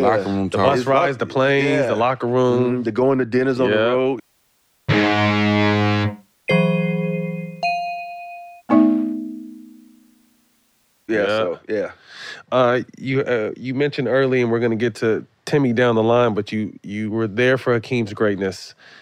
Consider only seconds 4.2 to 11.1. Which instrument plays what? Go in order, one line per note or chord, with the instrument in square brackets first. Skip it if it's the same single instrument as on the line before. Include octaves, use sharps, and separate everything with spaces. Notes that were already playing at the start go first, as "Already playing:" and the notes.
[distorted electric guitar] D#2 G#2
[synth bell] E3 F#3 G#4 C5 C7 D#7
F5 D#7
[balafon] A3 B3 D#4 D5 E5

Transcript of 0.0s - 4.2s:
Locker room The talk. bus rides, the planes, Yeah. the locker room. Mhm, The going to dinners on the road.